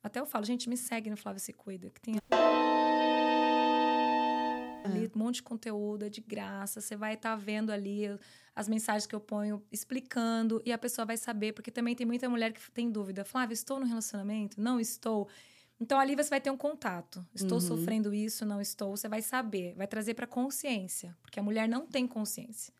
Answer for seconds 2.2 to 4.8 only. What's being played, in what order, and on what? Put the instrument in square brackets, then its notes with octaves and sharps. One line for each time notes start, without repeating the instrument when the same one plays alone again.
[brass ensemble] B3 [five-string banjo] C4 A4 E5 [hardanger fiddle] D#4 D#5 [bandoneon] A5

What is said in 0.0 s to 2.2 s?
Até eu falo, gente, me segue no Flávio Se Cuida, que tem É.